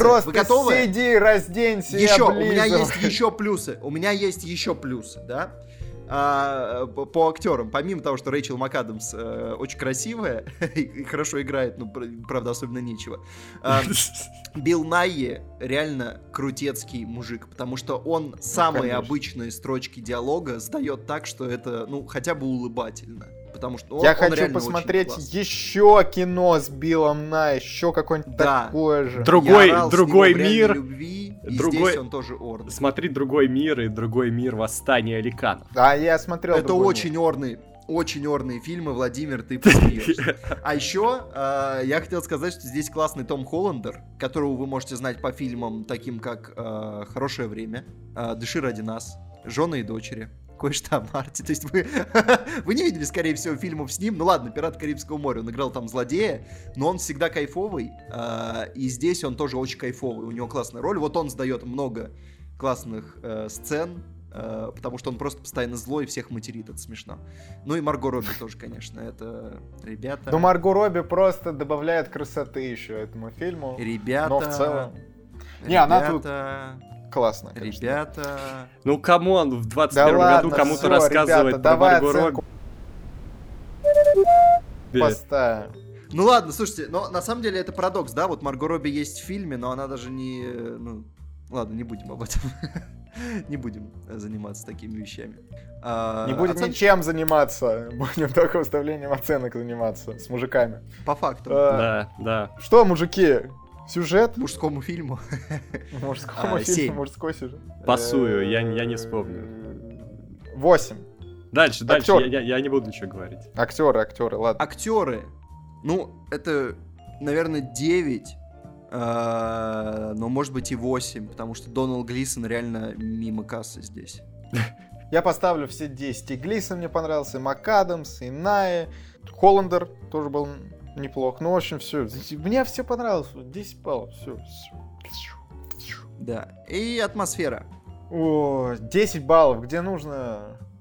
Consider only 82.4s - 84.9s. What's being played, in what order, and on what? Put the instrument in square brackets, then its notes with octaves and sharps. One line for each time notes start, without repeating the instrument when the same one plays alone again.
[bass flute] D5
D5
D5
G4
F5